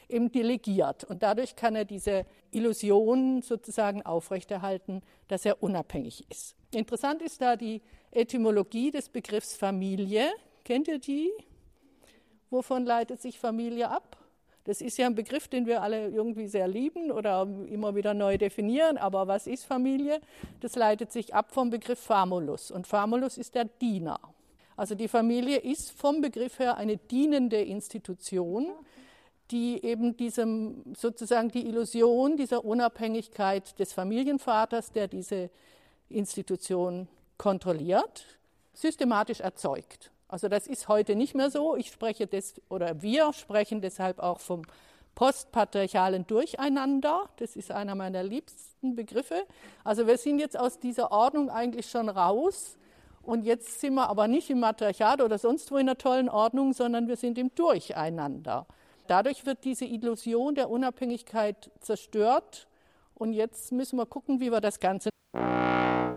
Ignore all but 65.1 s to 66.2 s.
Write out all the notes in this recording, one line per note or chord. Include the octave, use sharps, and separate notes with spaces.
B1